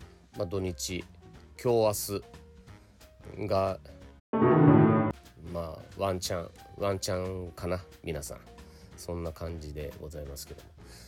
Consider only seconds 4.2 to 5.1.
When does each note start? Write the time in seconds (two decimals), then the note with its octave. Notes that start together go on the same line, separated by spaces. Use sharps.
4.33 A3
4.42 B2
4.50 D#3
4.59 D3
4.67 A2